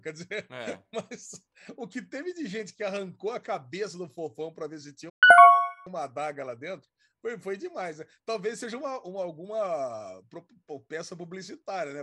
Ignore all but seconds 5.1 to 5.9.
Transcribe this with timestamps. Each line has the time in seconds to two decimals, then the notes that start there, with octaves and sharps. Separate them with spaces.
5.23 F#6
5.30 F5
5.38 C#6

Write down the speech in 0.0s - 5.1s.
Quer dizer, é. mas o que teve de gente que arrancou a cabeça do fofão para ver se tinha